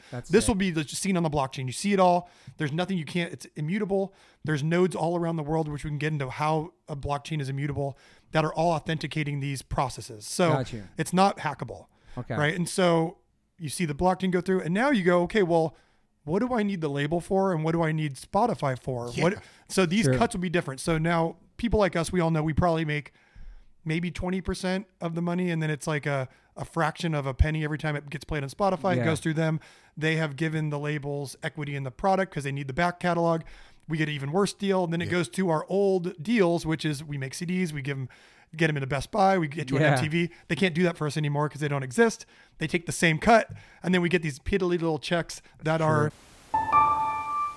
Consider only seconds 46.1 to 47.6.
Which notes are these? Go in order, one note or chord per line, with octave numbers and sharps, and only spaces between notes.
A5
D6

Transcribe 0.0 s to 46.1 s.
That's this will be the seen on the blockchain. You see it all. There's nothing you can't. It's immutable. There's nodes all around the world, which we can get into how a blockchain is immutable, that are all authenticating these processes. So Gotcha. it's not hackable. Okay. Right. And so you see the blockchain go through, and now you go, okay, well, what do I need the label for, and what do I need Spotify for? What? So these Sure. cuts will be different. So now people like us, we all know we probably make maybe 20% of the money and then it's like a, a fraction of a penny every time it gets played on spotify Yeah. it goes through them they have given the labels equity in the product because they need the back catalog we get an even worse deal. And then it goes to our old deals, which is we make CDs, we give them, get them into Best Buy, we get you Yeah. an MTV. They can't do that for us anymore because they don't exist. They take the same cut, and then we get these piddly little checks that are